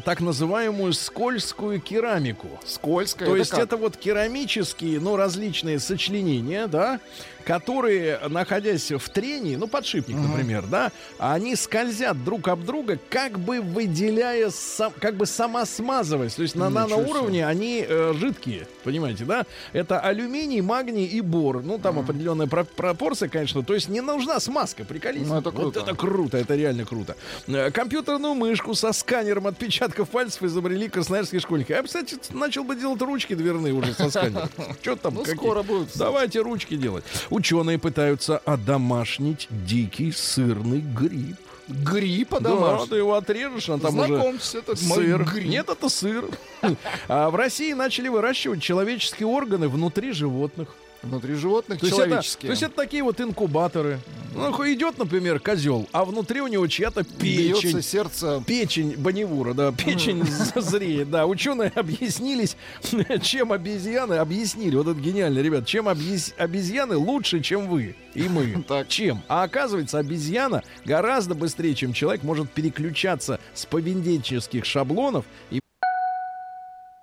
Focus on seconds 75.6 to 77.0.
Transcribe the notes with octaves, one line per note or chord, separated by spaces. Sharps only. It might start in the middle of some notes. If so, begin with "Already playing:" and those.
F#5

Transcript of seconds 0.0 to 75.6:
так называемую скользкую керамику. Скользкое. То есть как? это вот керамические, ну, различные сочленения, да, которые, находясь в трении, ну, подшипник, например, да, они скользят друг об друга, как бы выделяя, сам, как бы самосмазываясь. То есть на наноуровне они э, жидкие, понимаете, да? Это алюминий, магний и бор. Ну, там определенная про- пропорция, конечно. То есть не нужна смазка, приколись. Ну, это Вот круто. это круто, это реально круто. Э, Компьютерную мышку со сканером отпечатков пальцев изобрели красноярские школьники. Я, кстати, начал бы делать ручки дверные уже со сканером. Что там? Ну, скоро будут, кстати. Давайте ручки делать. Ученые пытаются одомашнить дикий сырный гриб. Гри Да, по-домашнему. ты его отрежешь, а там Знакомьтесь, уже это сыр. гри. Нет, это сыр. А в России начали выращивать человеческие органы внутри животных. Внутри животных То есть, это, человеческие. то есть это такие вот инкубаторы. Ну, идет, например, козел, а внутри у него чья-то Бьется печень. сердце. Печень Бонневура, да, печень зреет, да. Ученые объяснились, чем обезьяны, объяснили, вот это гениально, ребят, чем объяс- обезьяны лучше, чем вы и мы. Так. Чем? А оказывается, обезьяна гораздо быстрее, чем человек, может переключаться с поведенческих шаблонов и